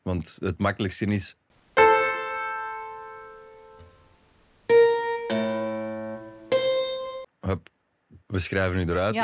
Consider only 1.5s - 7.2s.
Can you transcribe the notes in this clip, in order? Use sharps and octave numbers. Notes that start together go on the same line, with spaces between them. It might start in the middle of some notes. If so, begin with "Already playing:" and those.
A4 C5
A#4
A2
C5